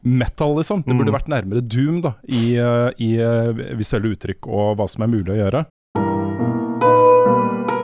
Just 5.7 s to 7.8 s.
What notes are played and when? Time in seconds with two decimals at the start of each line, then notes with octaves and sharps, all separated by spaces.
5.95 G2 E3 G3 A#4
6.39 B2 A#3 E4
6.81 A#2 A#3 D#4 B4
7.25 B2 G3 A#3
7.68 A#4